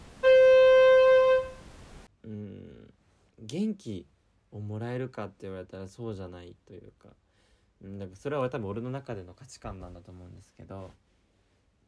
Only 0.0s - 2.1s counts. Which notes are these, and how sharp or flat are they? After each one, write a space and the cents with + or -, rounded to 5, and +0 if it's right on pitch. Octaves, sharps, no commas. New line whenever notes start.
C5 -15